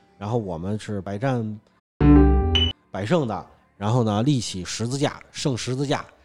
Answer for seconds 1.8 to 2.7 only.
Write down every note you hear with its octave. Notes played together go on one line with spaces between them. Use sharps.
C2 D3
G4
E2
F#7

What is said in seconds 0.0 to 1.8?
然后我们是百战